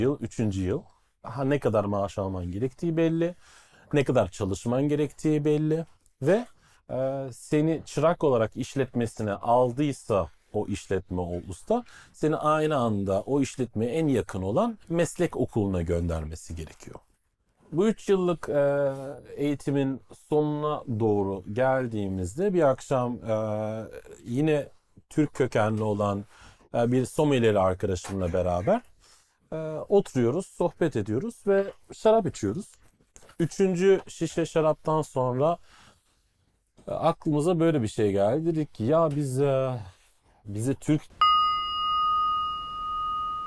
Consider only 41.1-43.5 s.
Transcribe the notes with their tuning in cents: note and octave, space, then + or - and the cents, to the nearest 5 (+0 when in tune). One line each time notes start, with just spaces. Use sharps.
D#6 -5